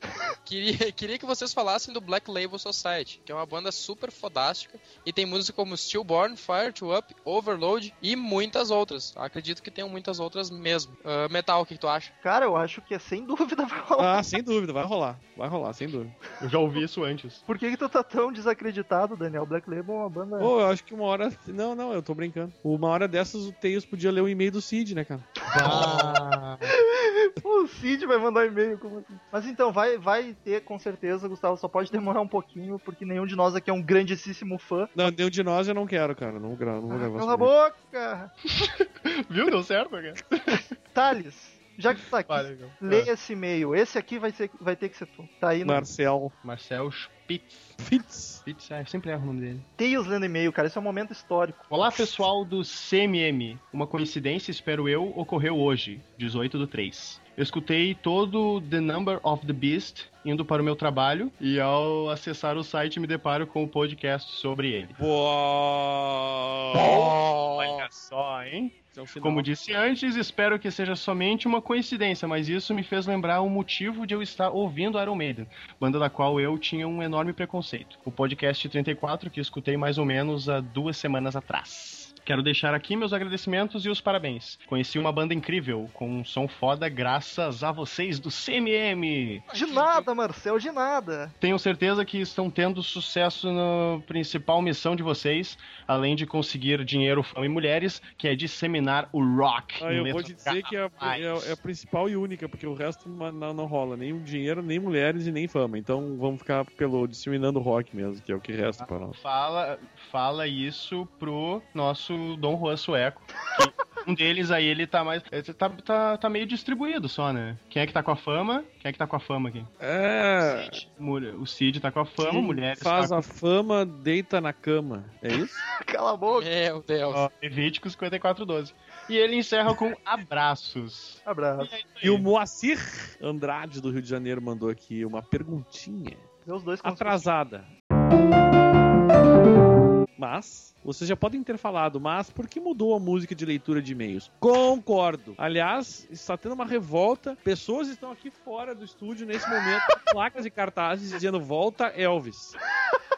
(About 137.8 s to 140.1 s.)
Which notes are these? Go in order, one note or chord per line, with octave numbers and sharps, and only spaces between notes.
D2
F3 E4 E5
D2 F4 F5
D3 F4 F5
D2 F4 F5
F3
E5
D2 D4 D5
D4 D5
D3 G3 G4
A3 A4
E1 G3 G4
C#3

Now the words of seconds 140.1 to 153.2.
mas vocês já podem ter falado, mas por que mudou a música de leitura de e-mails? Concordo. Aliás, está tendo uma revolta. Pessoas estão aqui fora do estúdio nesse momento, placas e cartazes dizendo volta Elvis.